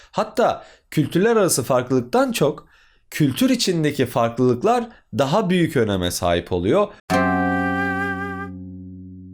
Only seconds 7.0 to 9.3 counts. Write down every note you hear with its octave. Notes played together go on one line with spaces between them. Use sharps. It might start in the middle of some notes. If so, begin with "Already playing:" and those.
F#2 C4 G4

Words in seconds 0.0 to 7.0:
Hatta kültürler arası farklılıktan çok kültür içindeki farklılıklar daha büyük öneme sahip oluyor.